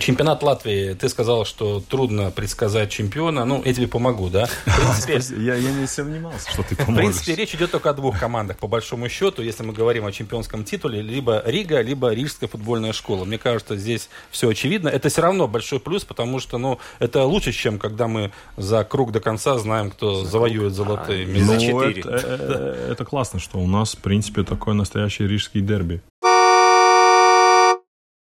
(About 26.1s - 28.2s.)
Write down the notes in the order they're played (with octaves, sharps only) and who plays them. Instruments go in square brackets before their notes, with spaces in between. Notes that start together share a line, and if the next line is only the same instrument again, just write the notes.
[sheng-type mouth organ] F#4 A#4 D6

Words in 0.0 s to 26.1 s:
Чемпионат Латвии, ты сказал, что трудно предсказать чемпиона. Ну, я тебе помогу, да? я, я не сомневался, что ты поможешь. В принципе, речь идет только о двух командах, по большому счету, если мы говорим о чемпионском титуле, либо Рига, либо Рижская футбольная школа. Мне кажется, здесь все очевидно. Это все равно большой плюс, потому что, ну, это лучше, чем когда мы за круг до конца знаем, кто за завоюет золотые а, места. Ну, это, это, это классно, что у нас, в принципе, такой настоящий рижский дерби.